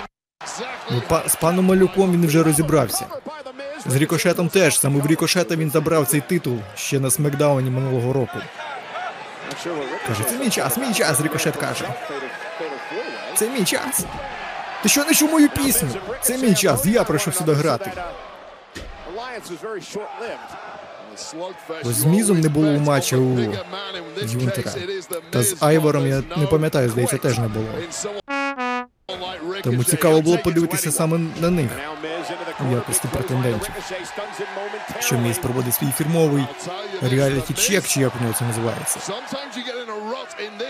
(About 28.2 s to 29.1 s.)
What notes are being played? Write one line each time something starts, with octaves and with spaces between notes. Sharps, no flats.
C#4
B3